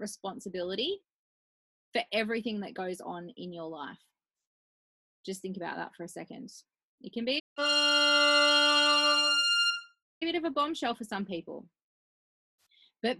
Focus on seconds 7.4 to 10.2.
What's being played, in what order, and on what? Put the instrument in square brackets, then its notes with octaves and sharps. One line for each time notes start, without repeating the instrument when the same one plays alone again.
[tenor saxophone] D4 [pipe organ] F6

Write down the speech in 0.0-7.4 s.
responsibility for everything that goes on in your life. Just think about that for a second. It can be